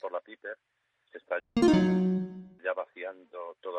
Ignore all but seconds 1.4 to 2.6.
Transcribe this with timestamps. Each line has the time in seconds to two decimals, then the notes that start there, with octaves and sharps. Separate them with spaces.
1.57 A#3
1.62 F4
1.68 D#4
1.74 F#3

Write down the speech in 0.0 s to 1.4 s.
por la Piper, se está